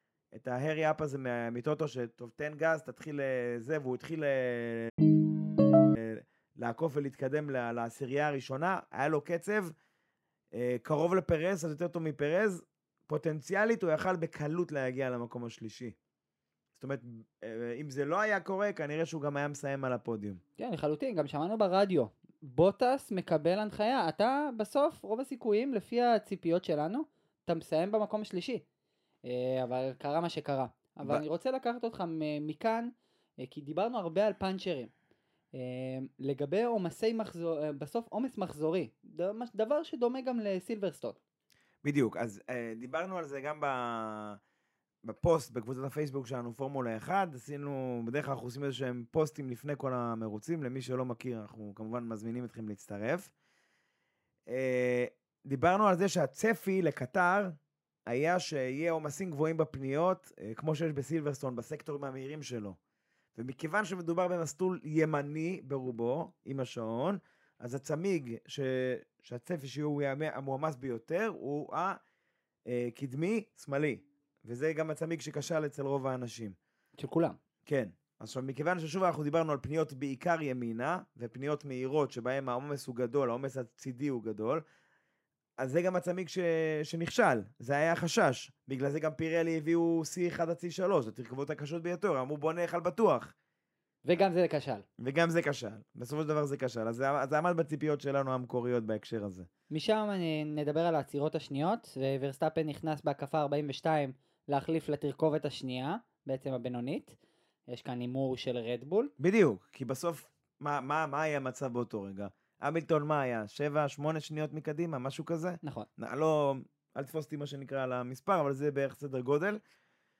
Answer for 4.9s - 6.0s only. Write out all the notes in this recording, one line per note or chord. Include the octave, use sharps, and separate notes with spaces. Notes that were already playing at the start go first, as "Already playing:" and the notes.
D#3 G#3 D#4
C#3 G#3 D#4 C#5
E5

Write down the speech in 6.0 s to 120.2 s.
לעקוף ולהתקדם לעשירייה הראשונה, היה לו קצב אה, קרוב לפרז, אז יותר טוב מפרז, פוטנציאלית הוא יכל בקלות להגיע למקום השלישי. זאת אומרת, אה, אם זה לא היה קורה, כנראה שהוא גם היה מסיים על הפודיום. כן, לחלוטין, גם שמענו ברדיו. בוטס מקבל הנחיה, אתה בסוף, רוב הסיכויים, לפי הציפיות שלנו, אתה מסיים במקום השלישי. אה, אבל קרה מה שקרה. אבל ב- אני רוצה לקחת אותך מכאן, אה, כי דיברנו הרבה על פאנצ'רים. לגבי עומסי מחזור, בסוף עומס מחזורי, דבר שדומה גם לסילברסטון. בדיוק, אז דיברנו על זה גם ב... בפוסט בקבוצת הפייסבוק שלנו, פורמולה 1, עשינו, בדרך כלל אנחנו עושים איזה שהם פוסטים לפני כל המרוצים, למי שלא מכיר, אנחנו כמובן מזמינים אתכם להצטרף. אה, דיברנו על זה שהצפי לקטר היה שיהיה עומסים גבוהים בפניות, אה, כמו שיש בסילברסטון, בסקטורים המהירים שלו. ומכיוון שמדובר במסלול ימני ברובו, עם השעון, אז הצמיג ש... שהצפי שהוא יהיה המועמס ביותר הוא הקדמי שמאלי. וזה גם הצמיג שכשל אצל רוב האנשים. של כולם. כן. אז עכשיו, מכיוון ששוב אנחנו דיברנו על פניות בעיקר ימינה, ופניות מהירות שבהן העומס הוא גדול, העומס הצידי הוא גדול, אז זה גם הצמיג ש... שנכשל, זה היה החשש. בגלל זה גם פירלי הביאו C1 עד C3, התרכבות הקשות ביותר, אמרו בוא נאכל בטוח. וגם זה כשל. וגם זה כשל. בסופו של דבר זה כשל. אז זה, אז זה עמד בציפיות שלנו המקוריות בהקשר הזה. משם נדבר על העצירות השניות, וורסטאפן נכנס בהקפה 42 להחליף לתרכובת השנייה, בעצם הבינונית. יש כאן הימור של רדבול. בדיוק, כי בסוף, מה, מה, מה היה המצב באותו רגע? המילטון מה היה? 7-8 שניות מקדימה, משהו כזה? נכון. לא, אל תתפוס אותי מה שנקרא על המספר, אבל זה בערך סדר גודל.